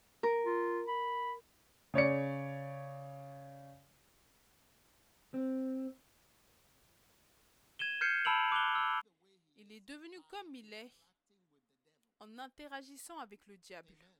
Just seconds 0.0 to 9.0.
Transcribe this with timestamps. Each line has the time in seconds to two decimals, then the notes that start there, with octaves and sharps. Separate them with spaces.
0.23 A#4
0.45 F4
0.88 B5
1.94 C#3 C#5 D5 C#7
5.34 C4
7.79 G#6 D#7 E7 G7
8.01 F6 G6 G#6 C7 C#7 D#7
8.25 A5 B5 E6 D7 F7 F#7
8.52 D6 F#6 F7 G7
8.75 E6